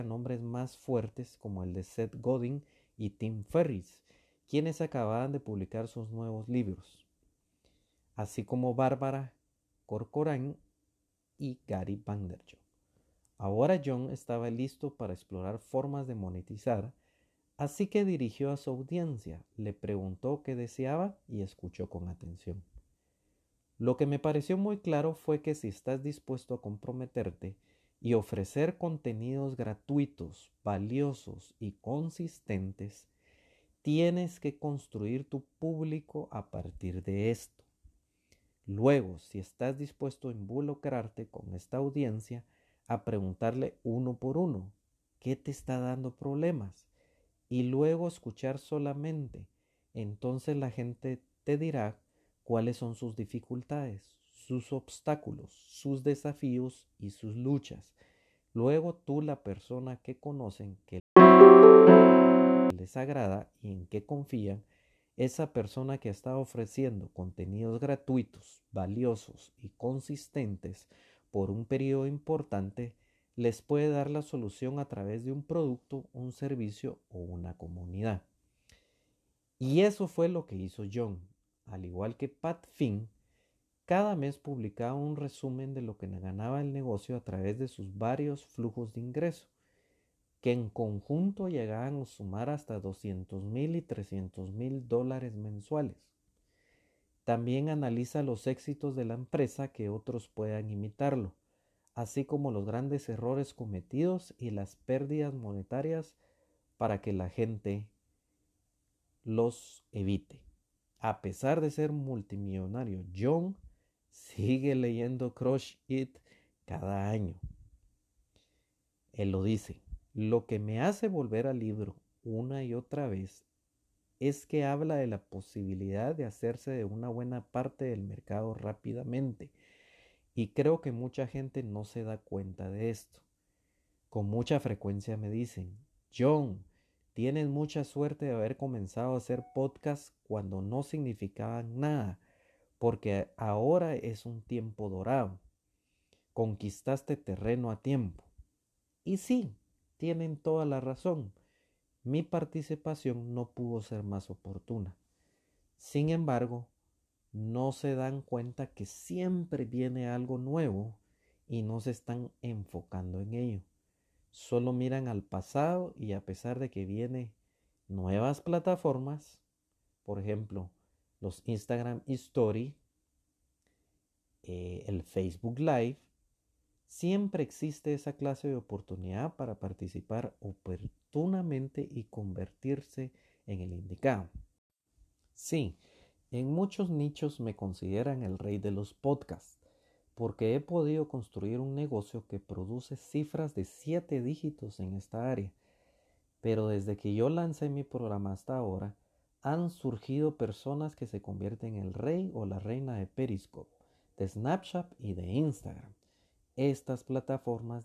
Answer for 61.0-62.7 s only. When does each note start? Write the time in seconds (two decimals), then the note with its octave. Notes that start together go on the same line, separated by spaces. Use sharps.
61.16 F#3 C4 E4 F#4
61.41 G4
61.63 A4
61.87 F#3 C4 E4